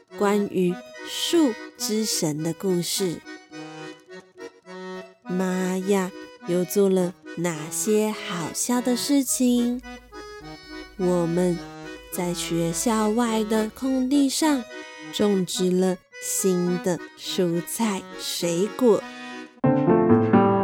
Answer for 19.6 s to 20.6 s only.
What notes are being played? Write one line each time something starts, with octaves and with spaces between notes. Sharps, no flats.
D3 C4
F3 A3
A2
G3